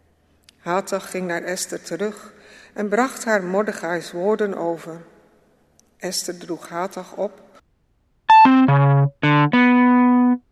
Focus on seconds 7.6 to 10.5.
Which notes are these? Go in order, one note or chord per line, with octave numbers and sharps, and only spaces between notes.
A5
C4
C#3
D3
B3